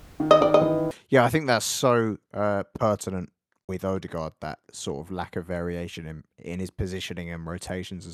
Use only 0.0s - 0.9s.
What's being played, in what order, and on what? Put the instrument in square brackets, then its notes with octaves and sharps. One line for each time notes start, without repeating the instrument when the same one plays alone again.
[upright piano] D#3
[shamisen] D#5
[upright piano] D#3 [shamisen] D5
[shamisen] D#5
[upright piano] E3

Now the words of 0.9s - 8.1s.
Yeah, I think that's so uh, pertinent with Odegaard that sort of lack of variation in in his positioning and rotations and